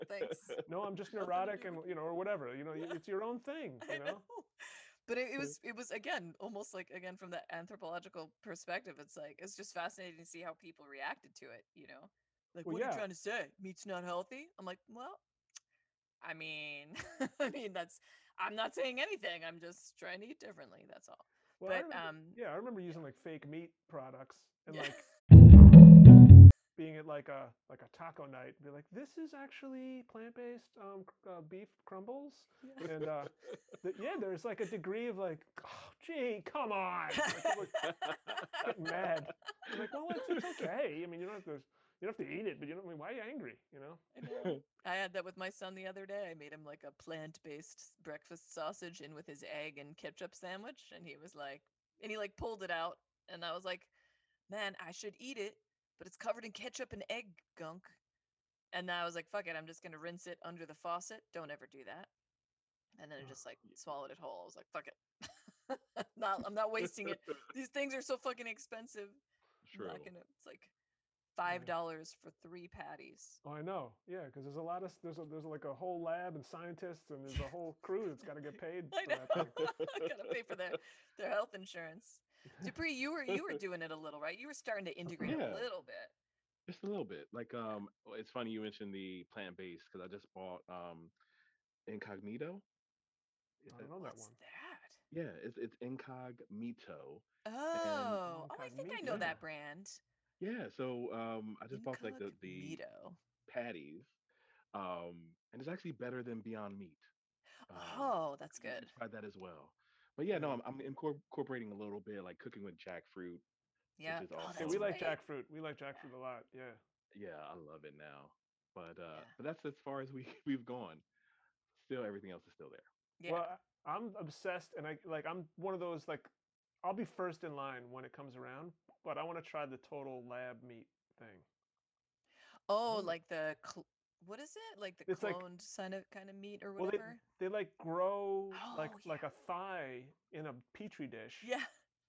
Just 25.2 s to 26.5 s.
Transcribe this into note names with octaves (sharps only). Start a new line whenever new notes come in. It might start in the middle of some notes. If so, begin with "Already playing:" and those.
E2 A2 D#3
F#1 D2 G3
E3 F#3 G#3
B2 G3 G#3 B3
F#2 C3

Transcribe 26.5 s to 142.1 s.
being at like a like a taco night, and be like, "This is actually plant-based um, uh, beef crumbles," Yeah. and uh, th- yeah, there's like a degree of like, "Oh, gee, come on!" Like, mad. I'm like, well, it's, it's okay. I mean, you don't have to you don't have to eat it, but you don't I mean, why are you angry? You know? I know. I had that with my son the other day. I made him like a plant-based breakfast sausage in with his egg and ketchup sandwich, and he was like, and he like pulled it out, and I was like, man, I should eat it, but it's covered in ketchup and egg gunk. And I was like, fuck it, I'm just gonna rinse it under the faucet. Don't ever do that. and then I just oh, like swallowed it whole. I was like, fuck it. not, I'm not wasting it. These things are so fucking expensive. I'm True. not gonna. It's like five dollars for three patties. Oh, I know. Yeah, because there's a lot of there's a, there's like a whole lab and scientists and there's a whole crew that's got to get paid I for know. that gotta pay for their their health insurance. Dupree, you were you were doing it a little, right? You were starting to integrate Yeah. a little bit. Just a little bit. Like um, it's funny you mentioned the plant based because I just bought um, Incogmeato. I don't know that What's one. that? Yeah, it's it's Incogmeato. Oh, oh, I think I know that brand. Yeah, so um, I just bought like the the Incogmeato. patties, um, and it's actually better than Beyond Meat. Um, Oh, that's you good. Try that as well. But yeah, no, I'm, I'm incor- incorporating a little bit like cooking with jackfruit. Yeah. is Oh. Yeah, that's we like right. jackfruit. We like jackfruit a lot. Yeah. Yeah, I love it now. But uh, Yeah. but that's as far as we we've gone. Still, everything else is still there. Yeah. Well, I- I'm obsessed, and I like I'm one of those like I'll be first in line when it comes around, but I want to try the total lab meat thing. oh, mm. like the cl- what is it? Like the It's like- cloned kind of kind of meat or Well, they whatever. they like grow like Oh, like yeah. a thigh in a petri dish, yeah.